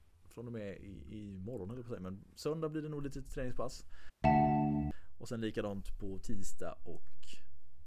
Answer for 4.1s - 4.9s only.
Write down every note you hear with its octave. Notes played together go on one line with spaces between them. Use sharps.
D2 E5 F#5 A5